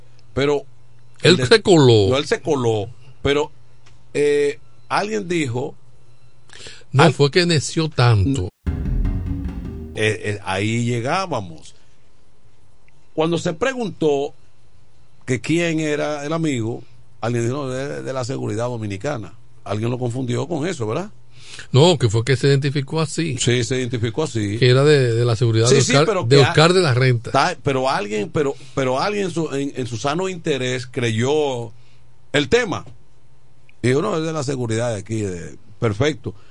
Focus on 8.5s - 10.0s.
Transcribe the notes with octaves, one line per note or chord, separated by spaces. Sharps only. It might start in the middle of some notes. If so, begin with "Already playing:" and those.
E2 D3
E1
F#2
E3 C#4
B3 C4
D#2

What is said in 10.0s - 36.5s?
eh, eh, ahí llegábamos. Cuando se preguntó que quién era el amigo, alguien dijo "No, de, de la seguridad dominicana. Alguien lo confundió con eso, ¿verdad? No, que fue que se identificó así. Sí, se identificó así. Que era de, de la seguridad Sí, de sí, Oscar, pero de, Oscar de la Renta. Pero alguien, pero, pero alguien en su, en, en su sano interés creyó el tema. Y dijo, no, es de la seguridad de aquí, de- perfecto.